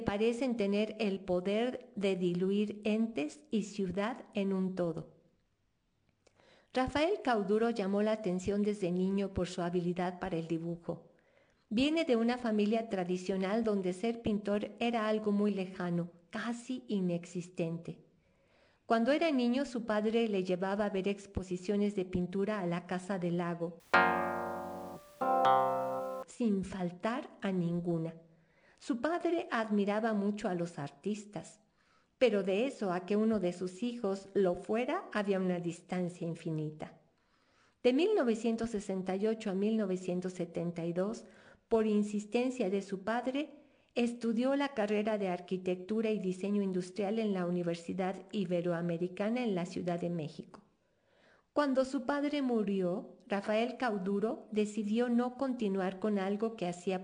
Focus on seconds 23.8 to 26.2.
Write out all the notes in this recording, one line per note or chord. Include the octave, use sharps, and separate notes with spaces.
F#2 F3 A#3 D5
G3 C4 F5
C3